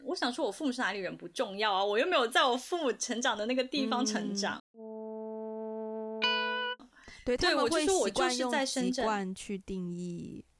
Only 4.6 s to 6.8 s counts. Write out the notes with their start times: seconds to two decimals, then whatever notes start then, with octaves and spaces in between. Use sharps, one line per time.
4.77 A3
6.24 B4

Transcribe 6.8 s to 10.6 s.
嗯、对，对他们会习惯用习惯去定义。